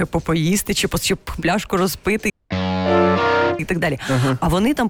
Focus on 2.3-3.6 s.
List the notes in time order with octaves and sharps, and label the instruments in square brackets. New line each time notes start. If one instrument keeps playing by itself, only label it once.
[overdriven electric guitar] F#2
[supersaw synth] F4 [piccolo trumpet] A4 [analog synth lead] D5
[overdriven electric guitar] F#2 D#3 [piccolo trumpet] A#4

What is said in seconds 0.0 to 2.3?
попоїсти, чи, чи пляшку розпити